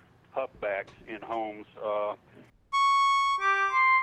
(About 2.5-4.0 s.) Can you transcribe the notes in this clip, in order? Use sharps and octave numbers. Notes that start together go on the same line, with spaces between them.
C#6
G4 D6
C6